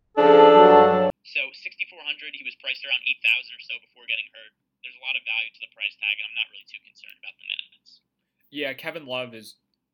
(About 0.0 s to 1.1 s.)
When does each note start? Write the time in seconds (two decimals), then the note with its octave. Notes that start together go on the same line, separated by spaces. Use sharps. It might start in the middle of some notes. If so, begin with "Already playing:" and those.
0.17 C#3 F3 D4 G#4 A4
0.56 G2 F#3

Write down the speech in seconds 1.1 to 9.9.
So 6,400, he was priced around 8,000 or so before getting hurt. There's a lot of value to the price tag, and I'm not really too concerned about the minutes. Yeah, Kevin Love is